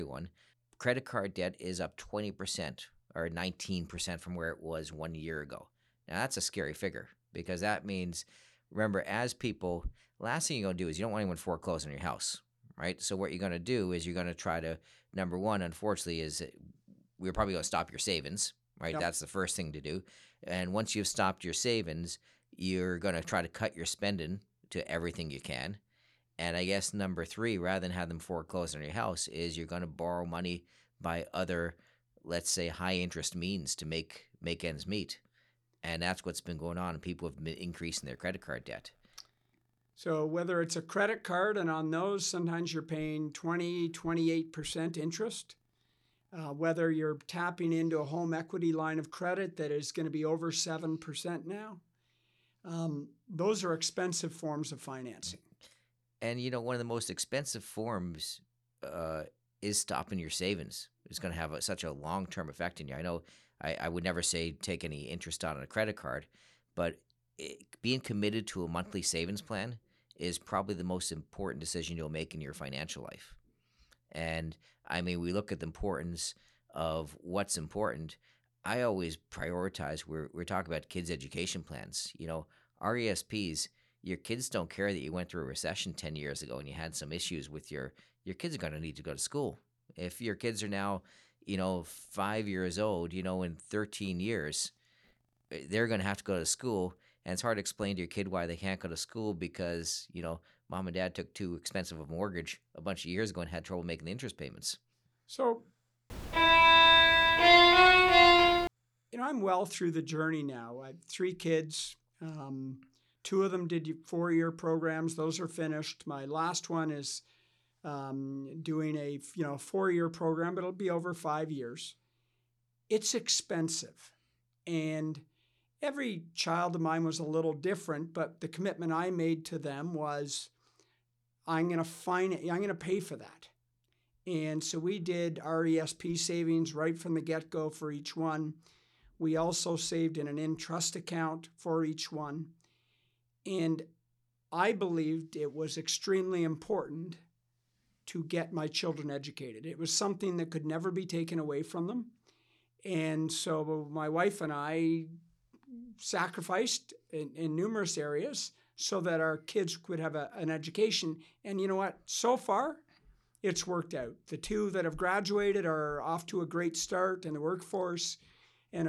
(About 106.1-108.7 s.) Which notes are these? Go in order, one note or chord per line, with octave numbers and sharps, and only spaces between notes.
E4
F4
F#4
F4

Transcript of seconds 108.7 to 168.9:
you know, I'm well through the journey now. I have three kids. Um, Two of them did four year programs; those are finished. My last one is um, doing a you know four year program, but it'll be over five years. It's expensive, and every child of mine was a little different. But the commitment I made to them was, I'm going to find it. I'm going to pay for that. And so we did RESP savings right from the get go for each one. We also saved in an in trust account for each one. And I believed it was extremely important to get my children educated. It was something that could never be taken away from them. And so my wife and I sacrificed in, in numerous areas so that our kids could have a, an education. And you know what? So far, it's worked out. The two that have graduated are off to a great start in the workforce and